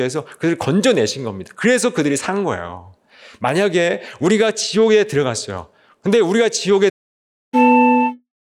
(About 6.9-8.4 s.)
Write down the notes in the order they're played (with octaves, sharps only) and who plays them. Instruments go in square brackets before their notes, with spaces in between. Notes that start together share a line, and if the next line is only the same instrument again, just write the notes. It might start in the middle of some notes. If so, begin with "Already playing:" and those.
[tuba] B3 [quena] A5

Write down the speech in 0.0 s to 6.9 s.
위해서 그들을 건져내신 겁니다. 그래서 그들이 산 거예요. 만약에 우리가 지옥에 들어갔어요. 근데 우리가 지옥에